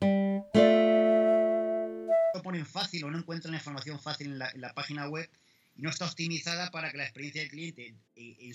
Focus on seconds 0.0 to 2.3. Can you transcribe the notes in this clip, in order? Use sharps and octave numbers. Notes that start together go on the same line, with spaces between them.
G3
A3 F4 D5 E5
E5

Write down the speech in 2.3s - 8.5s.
lo ponen fácil o no encuentran la información fácil en la, página web y no está optimizada para que la experiencia del cliente en,